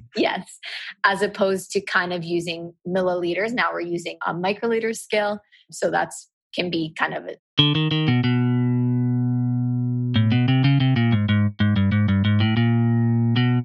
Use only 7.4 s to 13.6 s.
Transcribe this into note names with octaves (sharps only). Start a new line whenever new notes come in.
D3
D#3
D#3
B2
B2
A2
B2
C3
C#3
C3
A#2
G#2
G#2
G#2
G2
G#2
G2
G#2
A2
A#2
B2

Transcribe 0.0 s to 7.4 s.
yes, as opposed to kind of using milliliters. Now we're using a microliter scale. So that's can be kind of